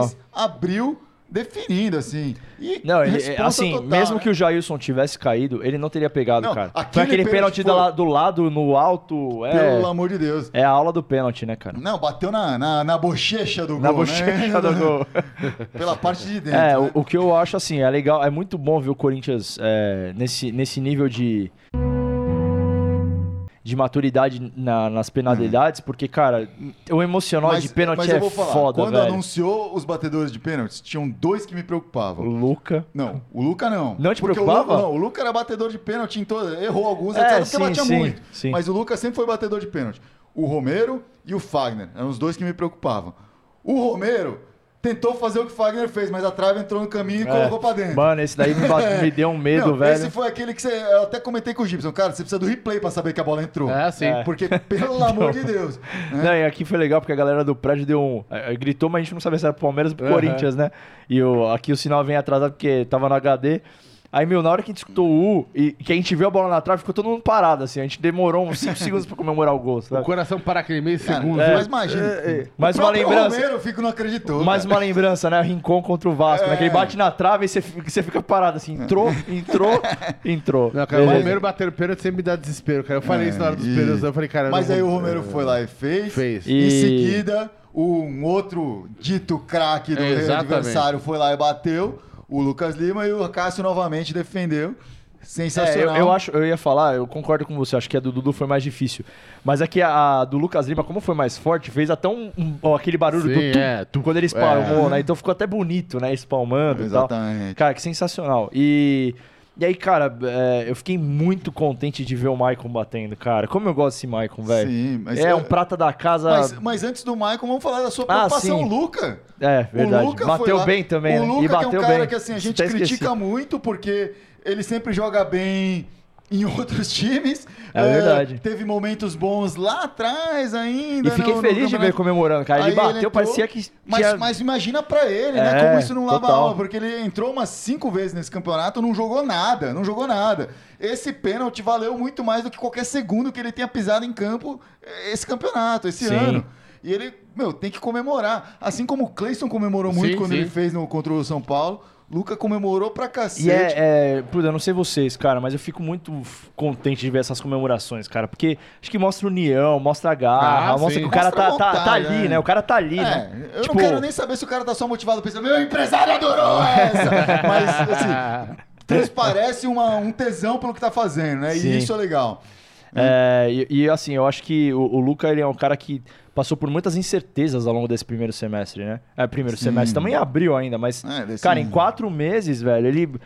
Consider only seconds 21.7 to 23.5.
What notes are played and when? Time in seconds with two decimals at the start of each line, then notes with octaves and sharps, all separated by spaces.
21.74 C#2 B3
22.27 F#2 E3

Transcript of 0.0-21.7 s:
vez abriu definindo, assim. E Não, ele, assim, total, mesmo né? que o Jailson tivesse caído, ele não teria pegado, Não, cara. Foi aquele aquele pênalti pênalti foi- do, la- do lado, no alto. É, Pelo amor de Deus. é a aula do pênalti, né, cara? Não, bateu na, na, na bochecha do Na gol, bochecha né? do gol. Pela parte de dentro. É, né? o, o que eu acho assim, é legal, é muito bom ver o Corinthians é, nesse, nesse nível de,